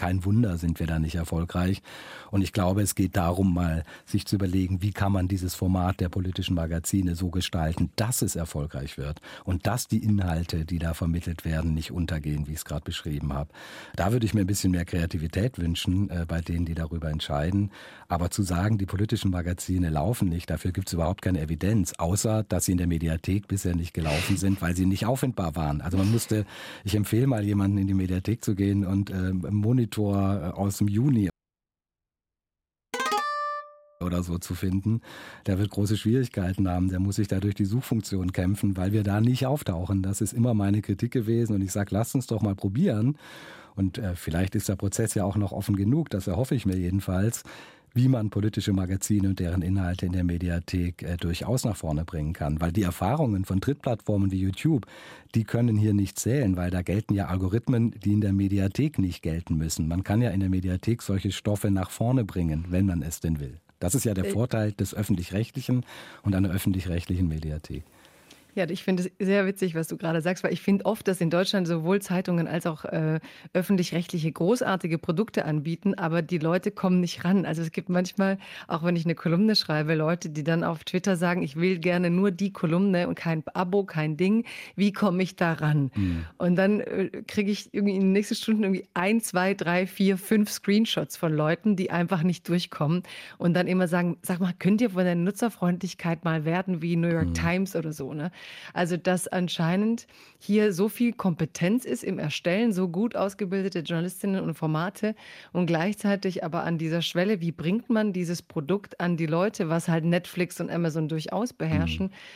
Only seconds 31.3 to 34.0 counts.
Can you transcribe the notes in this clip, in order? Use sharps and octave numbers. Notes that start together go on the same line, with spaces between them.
B4
C5
D#5
G#4
D5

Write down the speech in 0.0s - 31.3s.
Kein Wunder sind wir da nicht erfolgreich. Und ich glaube, es geht darum, mal sich zu überlegen, wie kann man dieses Format der politischen Magazine so gestalten, dass es erfolgreich wird und dass die Inhalte, die da vermittelt werden, nicht untergehen, wie ich es gerade beschrieben habe. Da würde ich mir ein bisschen mehr Kreativität wünschen Menschen, äh, bei denen die darüber entscheiden. Aber zu sagen, die politischen Magazine laufen nicht, dafür gibt es überhaupt keine Evidenz, außer dass sie in der Mediathek bisher nicht gelaufen sind, weil sie nicht auffindbar waren. Also man musste, ich empfehle mal jemanden in die Mediathek zu gehen und äh, Monitor aus dem Juni